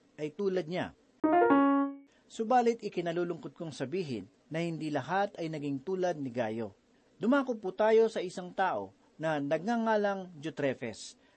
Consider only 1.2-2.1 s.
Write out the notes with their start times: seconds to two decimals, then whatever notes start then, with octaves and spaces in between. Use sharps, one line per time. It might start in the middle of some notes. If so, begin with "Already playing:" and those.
1.24 D#4
1.32 F4
1.41 A#4
1.50 C#4